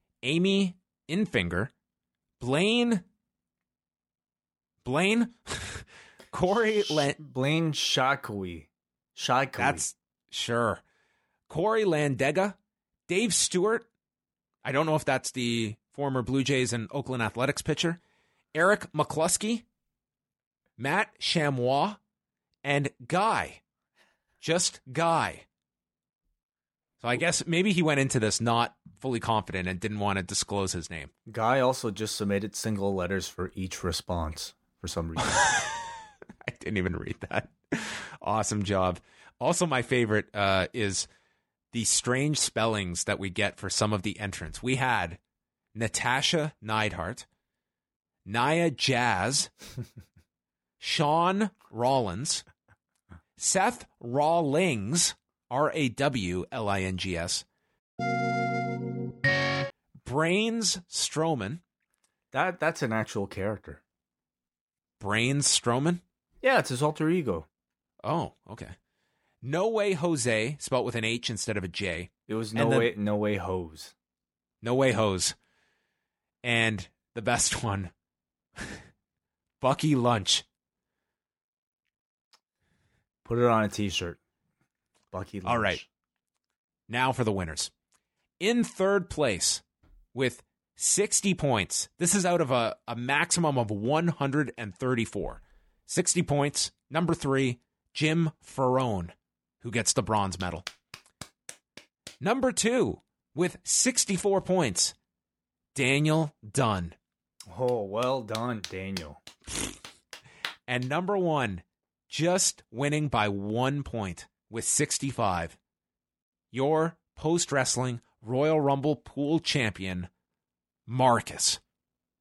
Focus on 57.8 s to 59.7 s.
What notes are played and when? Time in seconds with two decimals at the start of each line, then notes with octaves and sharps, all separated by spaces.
57.99 C3 F#3 A#3 F5
59.24 C#3 F#4 C#5 A#6